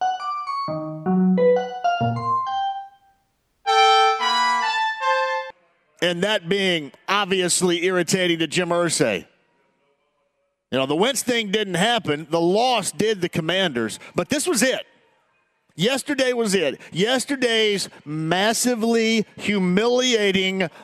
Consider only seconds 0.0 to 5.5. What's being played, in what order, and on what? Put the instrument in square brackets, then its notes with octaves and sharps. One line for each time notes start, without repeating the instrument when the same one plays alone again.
[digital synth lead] F#5
D6
C#6
D#3
F#3
B4
F#5
F5
A#2
C6
G5
[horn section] A4 G5
A#3 F#5 G#5 B5
A5
C5 A5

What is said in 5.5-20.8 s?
And that being obviously irritating to Jim Irsay. You know, the Wentz thing didn't happen. The loss did the Commanders, but this was it. Yesterday was it. Yesterday's massively humiliating